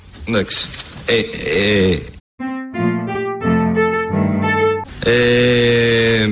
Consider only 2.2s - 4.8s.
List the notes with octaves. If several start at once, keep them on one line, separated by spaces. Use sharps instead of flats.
C4
A#2 F3 A3 F4
G4
F2 C3 F3 A3 A4
A4
G2 D#3 A3
A4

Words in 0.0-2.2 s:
Εντάξει. Ε, ε,